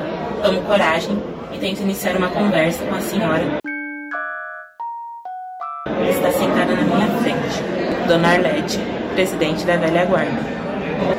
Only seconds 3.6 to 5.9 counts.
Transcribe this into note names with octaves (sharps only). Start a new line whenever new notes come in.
D4 G6 C#7
D#5 F5 D6 E6 F#6 G#6
A#5
F#5
F5 D6 E6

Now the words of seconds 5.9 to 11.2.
que está sentada na minha frente, Dona Arlete, presidente da velha guarda.